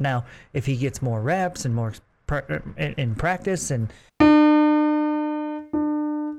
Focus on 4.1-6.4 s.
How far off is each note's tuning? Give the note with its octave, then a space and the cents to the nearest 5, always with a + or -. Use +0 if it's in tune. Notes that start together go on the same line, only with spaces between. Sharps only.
D4 +45
D4 +35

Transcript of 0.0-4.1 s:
Now, if he gets more reps and more in, practice and